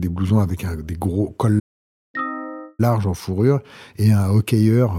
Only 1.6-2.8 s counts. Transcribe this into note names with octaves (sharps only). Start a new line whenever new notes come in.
C4 D#4 D#6 E6 A#6